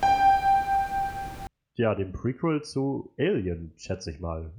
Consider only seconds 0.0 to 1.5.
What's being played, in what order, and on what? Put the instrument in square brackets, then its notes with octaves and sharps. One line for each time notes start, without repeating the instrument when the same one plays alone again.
[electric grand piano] G5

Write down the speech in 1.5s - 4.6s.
ja, dem Prequel zu Alien, schätze ich mal.